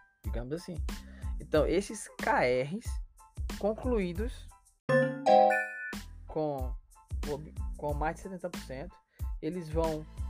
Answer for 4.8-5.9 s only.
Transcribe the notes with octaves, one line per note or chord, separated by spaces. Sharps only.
D3 A#3 B3 C5 C6 A6
C#4
G#3 E4 C5 D#5 F#5 G5
F#6 A6 D7 D#7